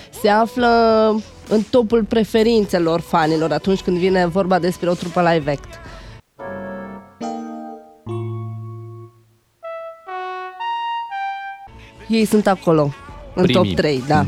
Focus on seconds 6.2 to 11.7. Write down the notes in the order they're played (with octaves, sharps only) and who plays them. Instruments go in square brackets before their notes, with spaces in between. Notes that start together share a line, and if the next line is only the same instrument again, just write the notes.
[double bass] F#1 G3 [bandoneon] C3 A4 [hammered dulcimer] F#3 A#3 E4 [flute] C#5
[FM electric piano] A#3 D#4 A4 D#5 F5 G5
A2 F4 C#6
[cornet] E5
F#4
A#5
G5